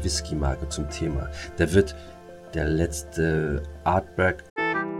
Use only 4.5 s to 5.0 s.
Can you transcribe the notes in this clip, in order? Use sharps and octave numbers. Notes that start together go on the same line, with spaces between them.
E3 A4
G3 G4